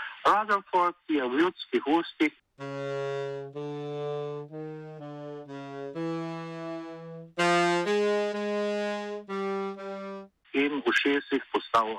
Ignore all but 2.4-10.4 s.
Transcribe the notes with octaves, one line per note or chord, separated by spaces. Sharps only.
C#3
D3
D#3
D3
C#3
E3
F3
G#3
G#3
G3
G3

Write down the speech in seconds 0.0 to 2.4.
Rutherford je v ljudskih ustih